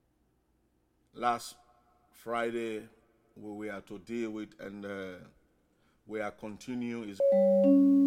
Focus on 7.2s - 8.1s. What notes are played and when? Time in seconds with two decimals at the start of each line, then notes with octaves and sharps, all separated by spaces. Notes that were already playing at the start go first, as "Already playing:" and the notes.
Already playing: C#5
7.32 G3
7.64 C#4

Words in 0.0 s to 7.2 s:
Last Friday, we were to deal with and uh, we are continuing is